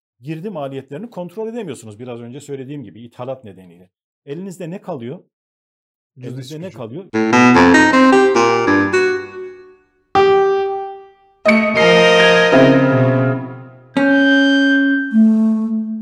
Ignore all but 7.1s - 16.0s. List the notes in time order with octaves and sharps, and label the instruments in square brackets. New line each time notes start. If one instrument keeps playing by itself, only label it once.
[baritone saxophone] A2
B2
F2
D#4
C4
G4
A#2
G2
F#4
[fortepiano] G4
[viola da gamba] A3 [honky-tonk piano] D#5 C#7
[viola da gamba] F3 A#4 D#5 [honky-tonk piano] C7
[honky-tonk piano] G#6
C#3 C4 E4
[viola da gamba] B2
[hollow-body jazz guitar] C#4 [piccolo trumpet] G6
[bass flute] A3